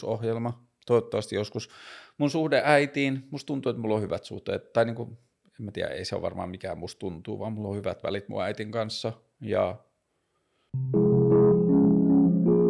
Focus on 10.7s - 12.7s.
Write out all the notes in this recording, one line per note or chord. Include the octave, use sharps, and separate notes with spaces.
C3
F3 G#3 E4 G#4
C3
F3 G#3 E4 G#4
F3
G#3 C#4
F3
G#3 C#4
F3
A#3 F4 G#4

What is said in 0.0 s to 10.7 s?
ohjelma. Toivottavasti joskus. Mun suhde äitiin, musta tuntuu, että mulla on hyvät suhteet. Tai niin kuin, en mä tiedä, ei se ole varmaan mikään musta tuntuu, vaan mulla on hyvät välit mun äitin kanssa ja